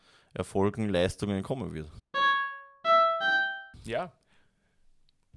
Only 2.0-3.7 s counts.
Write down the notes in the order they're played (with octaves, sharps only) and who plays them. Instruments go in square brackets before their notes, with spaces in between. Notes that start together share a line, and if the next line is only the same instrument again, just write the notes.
[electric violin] C#5
E5
G5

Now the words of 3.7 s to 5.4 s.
Ja,